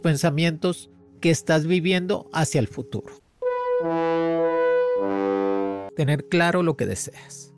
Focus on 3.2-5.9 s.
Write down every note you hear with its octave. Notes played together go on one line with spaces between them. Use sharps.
B4
E3
B4
G2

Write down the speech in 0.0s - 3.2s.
pensamientos que estás viviendo hacia el futuro.